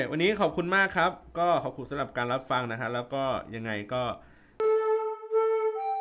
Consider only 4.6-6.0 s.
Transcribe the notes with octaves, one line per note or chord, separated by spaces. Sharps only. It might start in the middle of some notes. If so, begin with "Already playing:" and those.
Already playing: A4
A4
G5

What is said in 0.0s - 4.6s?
วันนี้ขอบคุณมากครับ ก็ขอบคุณสำหรับการรับฟังนะฮะแล้วก็ยังไงก็